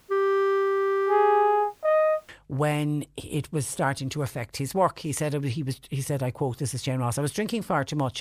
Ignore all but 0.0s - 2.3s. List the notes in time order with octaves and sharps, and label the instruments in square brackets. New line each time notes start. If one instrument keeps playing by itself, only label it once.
[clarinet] G4
[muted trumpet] G#4
D#5